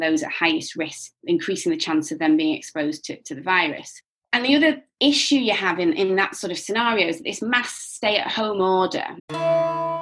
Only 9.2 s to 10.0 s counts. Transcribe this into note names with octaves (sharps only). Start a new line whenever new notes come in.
D#3 E4